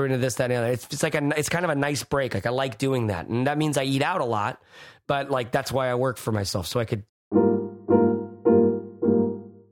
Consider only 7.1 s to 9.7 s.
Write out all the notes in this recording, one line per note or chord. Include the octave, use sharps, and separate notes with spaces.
G#2 G3 A#3 F4 A#4
G#2 G3 A#3 F4 A#4
G#2 G3 A#3 F4 A#4
G#2 G3 A#3 F4 A#4